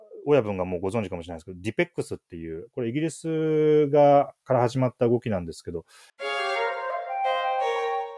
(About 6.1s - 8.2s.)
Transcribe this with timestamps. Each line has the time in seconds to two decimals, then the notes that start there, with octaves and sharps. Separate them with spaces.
6.20 G#4 C#5 F5
6.38 G4
6.55 A#4
6.67 C5
6.79 C5
6.90 F5
7.08 G5
7.24 C5 D#5 F5
7.42 G5
7.59 A#4 C#5 C#6
7.76 G5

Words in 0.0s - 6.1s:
親分がもうご存知かもしれないですけど、ディペックスっていう、これイギリスが、から始まった動きなんですけど、